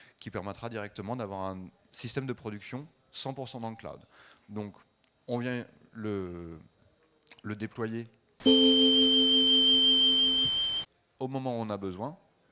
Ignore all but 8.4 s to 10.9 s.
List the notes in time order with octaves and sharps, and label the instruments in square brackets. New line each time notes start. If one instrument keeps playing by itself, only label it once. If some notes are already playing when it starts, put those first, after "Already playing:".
[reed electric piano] C4 A4 [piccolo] G7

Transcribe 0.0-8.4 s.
qui permettra directement d'avoir un système de production 100% dans le cloud. Donc on vient le, le déployer